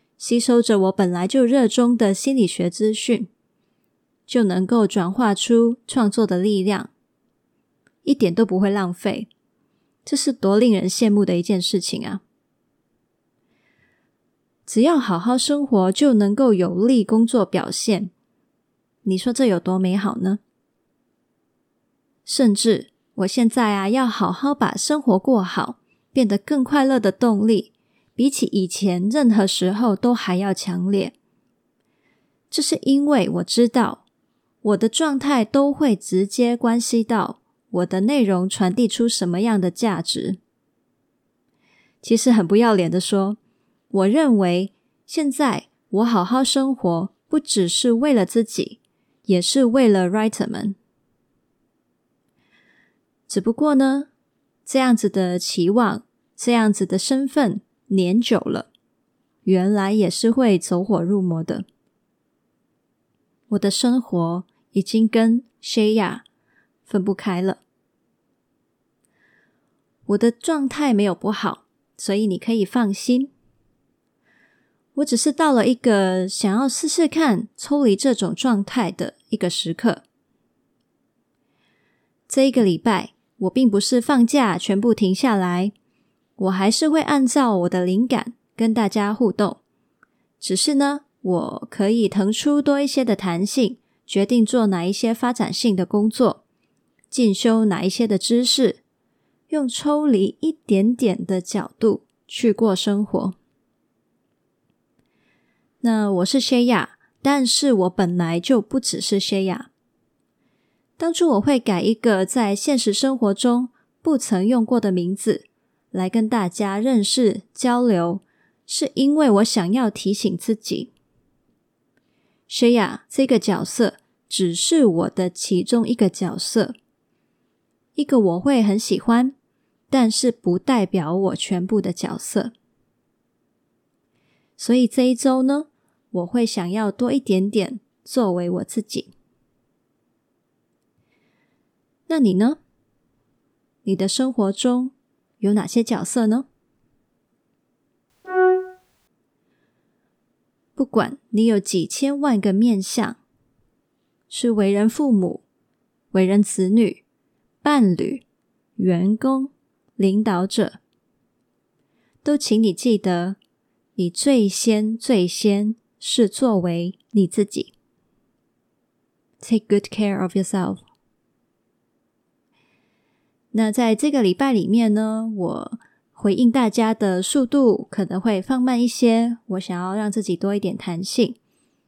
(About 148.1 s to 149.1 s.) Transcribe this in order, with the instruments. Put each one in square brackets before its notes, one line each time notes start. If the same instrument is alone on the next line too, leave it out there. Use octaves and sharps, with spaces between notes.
[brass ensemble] F#4